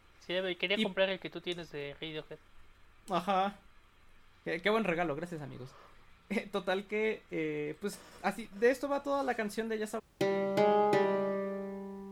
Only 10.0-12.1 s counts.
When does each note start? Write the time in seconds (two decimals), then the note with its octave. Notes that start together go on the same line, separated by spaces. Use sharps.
10.21 G3
10.57 G#3
10.93 G3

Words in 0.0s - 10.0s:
Sí, quería comprar el que tú tienes de Radiohead. Ajá. Qué, buen regalo, gracias amigos. Total que, eh, pues así, de esto va toda la canción de Ya se ha